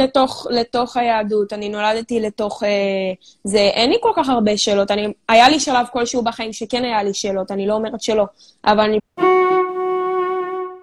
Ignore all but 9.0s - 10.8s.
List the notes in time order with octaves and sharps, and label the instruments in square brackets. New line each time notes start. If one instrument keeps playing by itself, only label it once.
[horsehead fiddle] F#4
F#4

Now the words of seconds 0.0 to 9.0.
לתוך, לתוך היהדות, אני נולדתי לתוך אה, זה, אין לי כל כך הרבה שאלות. אני, היה לי שלב כלשהו בחיים שכן היה לי שאלות, אני לא אומרת שלא, אבל אני